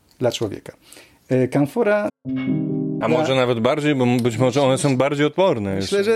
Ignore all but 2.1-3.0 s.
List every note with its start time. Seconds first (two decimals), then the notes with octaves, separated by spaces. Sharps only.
2.25 C3
2.47 D#3 G3
2.69 C3 G4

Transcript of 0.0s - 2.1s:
dla człowieka. E, Kamfora...